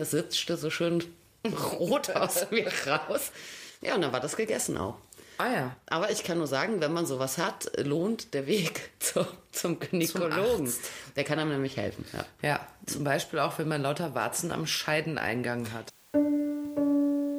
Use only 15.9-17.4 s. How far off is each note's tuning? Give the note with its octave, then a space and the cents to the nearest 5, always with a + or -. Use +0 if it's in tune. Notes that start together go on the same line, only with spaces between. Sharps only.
D4 -5
D4 -45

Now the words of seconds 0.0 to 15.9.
Es sitzt so schön rot aus mir raus. Ja, und dann war das gegessen auch. Ah ja. Aber ich kann nur sagen, wenn man sowas hat, lohnt der Weg zu, zum Gynäkologen. Arzt. der kann einem nämlich helfen. Ja. Ja, zum Beispiel auch, wenn man lauter Warzen am Scheideneingang hat.